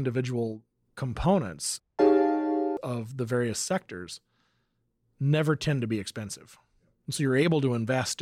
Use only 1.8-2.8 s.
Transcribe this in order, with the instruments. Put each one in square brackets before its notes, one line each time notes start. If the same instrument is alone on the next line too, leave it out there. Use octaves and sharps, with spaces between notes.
[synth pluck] D#4 G4 G#4 C#5 F5 A5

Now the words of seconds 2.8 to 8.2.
of the various sectors, never tend to be expensive so you're able to invest